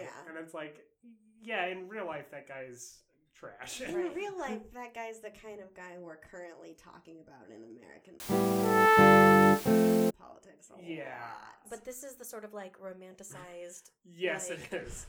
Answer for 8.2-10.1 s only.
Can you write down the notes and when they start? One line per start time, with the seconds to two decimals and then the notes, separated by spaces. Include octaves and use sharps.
8.29 A2 G3 B3 E4 G4
8.63 A4
8.97 G2 D3 G3 D4 F4
9.66 F3 A3 C4